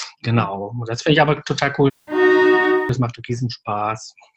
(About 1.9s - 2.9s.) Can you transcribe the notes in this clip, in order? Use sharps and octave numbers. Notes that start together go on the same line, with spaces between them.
D#4 F#4